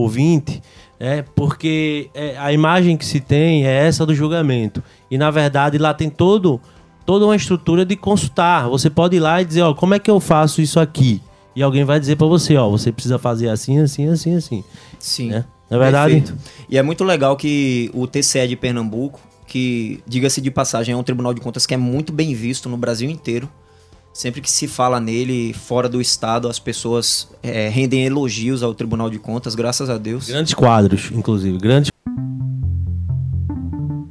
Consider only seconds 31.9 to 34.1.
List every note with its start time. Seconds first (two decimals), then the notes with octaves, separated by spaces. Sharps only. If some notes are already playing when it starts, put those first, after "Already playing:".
32.07 B3
32.17 C3 C4
32.40 C3
32.63 F2
32.87 F2
33.09 C3
33.33 F2
33.50 D4
33.55 E2 C4
33.73 D4
33.79 D3
33.90 D4